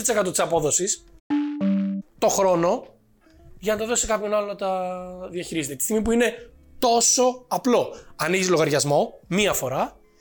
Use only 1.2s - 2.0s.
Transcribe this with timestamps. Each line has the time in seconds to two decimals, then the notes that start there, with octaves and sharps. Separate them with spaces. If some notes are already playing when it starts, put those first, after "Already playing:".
1.30 D4
1.61 G3